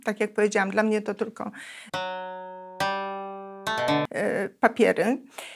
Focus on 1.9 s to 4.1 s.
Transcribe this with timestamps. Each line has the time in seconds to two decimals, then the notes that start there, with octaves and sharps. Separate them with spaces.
1.94 F#3
2.80 G3
3.67 A3
3.78 B2
3.88 D3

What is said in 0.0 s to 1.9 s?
Tak jak powiedziałam, dla mnie to tylko